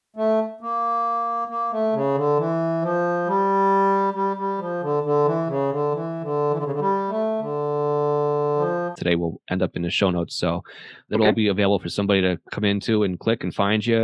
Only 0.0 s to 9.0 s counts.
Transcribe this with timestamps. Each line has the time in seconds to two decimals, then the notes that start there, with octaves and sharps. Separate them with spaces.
0.16 A3
0.61 A#3
1.48 A#3
1.71 A3
1.93 C#3
2.15 D3
2.37 E3
2.82 F3
3.26 G3
4.14 G3
4.37 G3
4.58 F3
4.81 D3
5.03 D3
5.25 E3
5.47 C#3
5.70 D3
5.91 E3
6.21 D3
6.51 E3
6.57 D3
6.64 C#3
6.71 D3
6.79 G3
7.09 A3
7.39 D3
8.57 F3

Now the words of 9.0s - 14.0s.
today will end up in the show notes. So it'll Okay. be available for somebody to come into and click and find you.